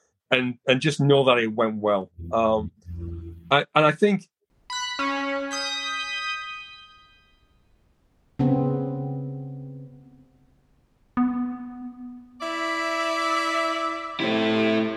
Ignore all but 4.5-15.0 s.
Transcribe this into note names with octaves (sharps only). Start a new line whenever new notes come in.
B5 F#6
C#4
D#6 G6 B6
C#3 B3 C4
B3
E4 D5 E5
C3 A3 E4